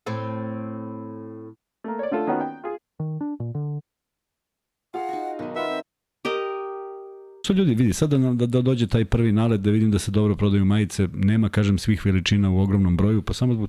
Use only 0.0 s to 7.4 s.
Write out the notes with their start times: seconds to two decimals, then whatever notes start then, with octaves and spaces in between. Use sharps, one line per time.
0.06 A2 C4 A4
1.84 A3 A#3
1.99 C#5 D5
2.11 D3 A3 F4 A4
2.27 D#3 A#3 B3 C#4 F#4
2.41 G5
2.64 F4 G#4
3.00 D#3
3.21 D4
3.40 A#2
3.55 D3
4.94 F4 G#4 F5 F#5
5.09 D#4 F#4
5.39 B1 D#3 G#3
5.56 F4 B4 E5 F#5 B5
5.69 C4
6.25 G4 A#4 D#5